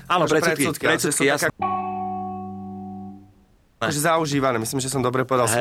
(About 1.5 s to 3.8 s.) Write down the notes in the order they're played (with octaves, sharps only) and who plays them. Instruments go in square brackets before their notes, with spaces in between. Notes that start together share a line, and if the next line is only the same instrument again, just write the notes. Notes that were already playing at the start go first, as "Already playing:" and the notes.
[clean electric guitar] G2 F#4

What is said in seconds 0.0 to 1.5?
Áno, predsudky, že predsudky, sú také jasné.